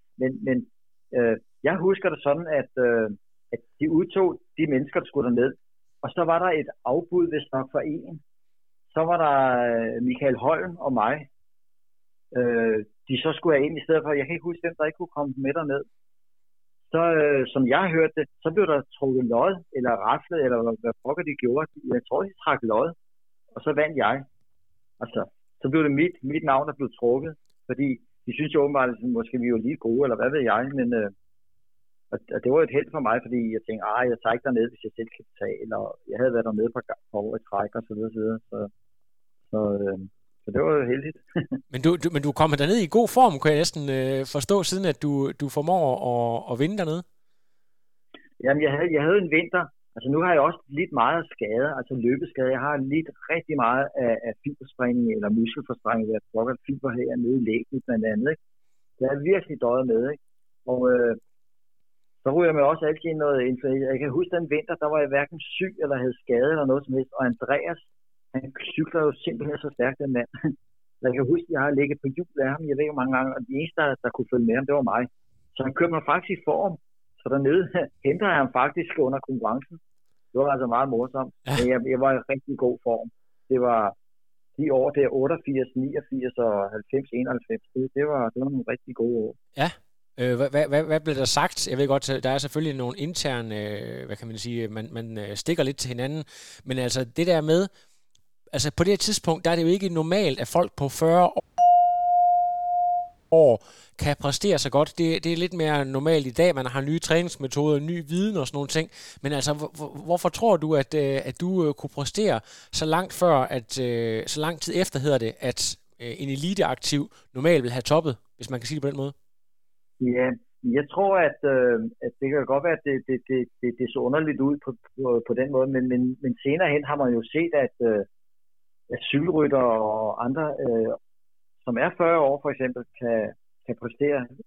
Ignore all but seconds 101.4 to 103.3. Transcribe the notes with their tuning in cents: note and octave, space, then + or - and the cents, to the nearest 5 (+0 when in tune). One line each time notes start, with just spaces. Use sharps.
F5 +25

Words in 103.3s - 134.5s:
år kan præstere så godt. Det, det er lidt mere normalt i dag, man har nye træningsmetoder, ny viden og sådan nogle ting. Men altså, hvor, hvorfor tror du, at, øh, at du øh, kunne præstere så langt før, at øh, så lang tid efter hedder det, at en eliteaktiv normalt vil have toppet, hvis man kan sige det på den måde? Ja, jeg tror, at, øh, at det kan godt være, at det, det, det, det, det så underligt ud på, på, på den måde, men, men, men senere hen har man jo set, at, øh, at cykelrytter og andre, øh, som er 40 år for eksempel, kan, kan præstere